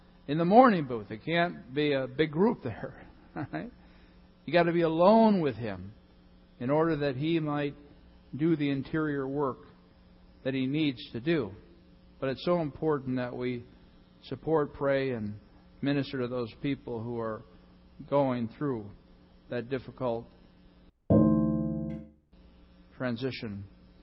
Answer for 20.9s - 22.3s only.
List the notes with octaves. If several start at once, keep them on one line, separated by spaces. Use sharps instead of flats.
D2 D3 E3 D#4 C5